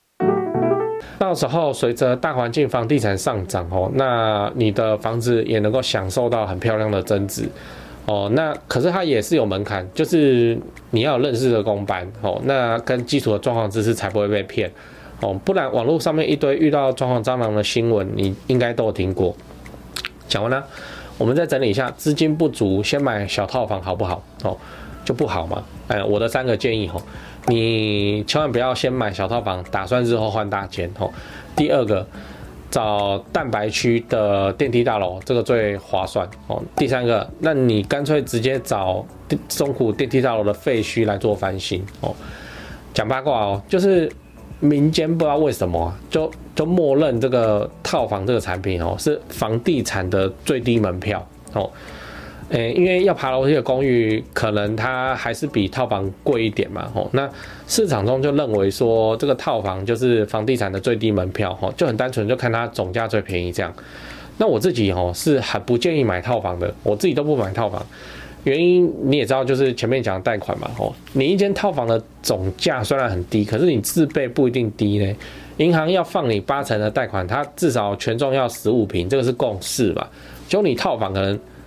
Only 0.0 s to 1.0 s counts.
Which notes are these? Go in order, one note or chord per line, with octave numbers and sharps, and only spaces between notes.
A2 F#3 A3 F#4
G4
F#4
E4
B2 A3 F#4
E4
G4
A4